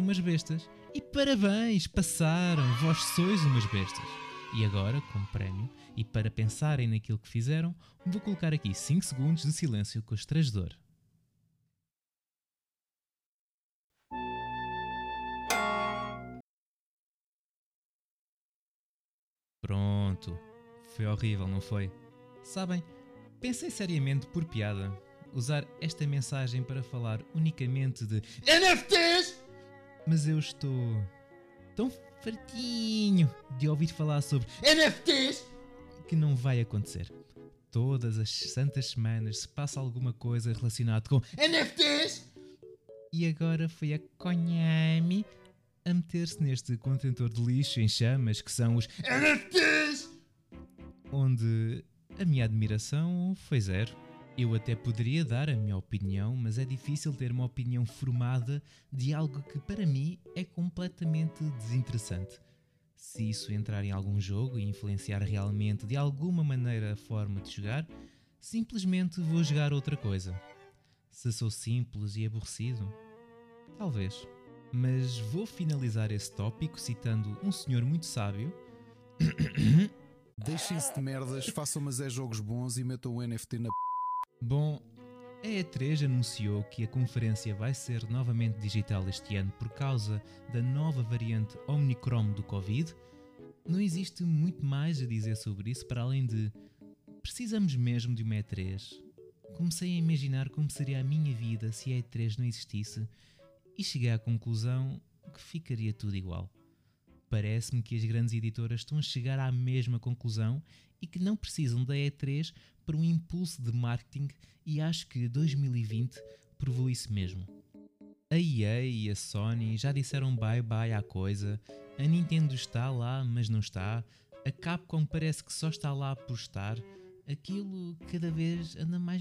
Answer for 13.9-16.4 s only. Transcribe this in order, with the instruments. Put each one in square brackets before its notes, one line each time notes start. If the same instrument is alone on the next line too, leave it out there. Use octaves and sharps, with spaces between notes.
[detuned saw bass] B1 [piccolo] A5
[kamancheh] G#3 C#6 [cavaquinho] F5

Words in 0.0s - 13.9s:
umas bestas. E parabéns, passaram, vós sois umas bestas. E agora, como prémio, e para pensarem naquilo que fizeram, vou colocar aqui 5 segundos de silêncio constrangedor.